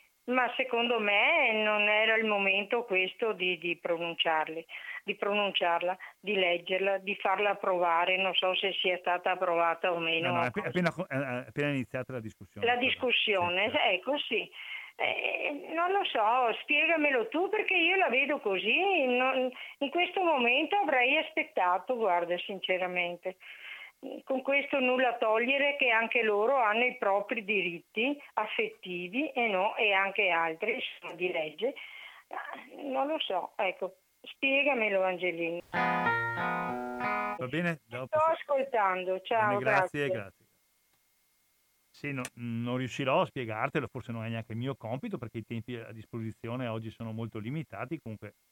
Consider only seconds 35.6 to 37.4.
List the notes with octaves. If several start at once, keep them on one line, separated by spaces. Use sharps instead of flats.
F3 G#3 B3
A#2 A#4
F3 G#3 B3
B2
G#3 B3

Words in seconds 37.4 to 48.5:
Va bene? Dopo. Sto ascoltando, ciao. Bene, grazie, grazie. grazie. Sì, no, non riuscirò a spiegartelo, forse non è neanche il mio compito perché i tempi a disposizione oggi sono molto limitati, comunque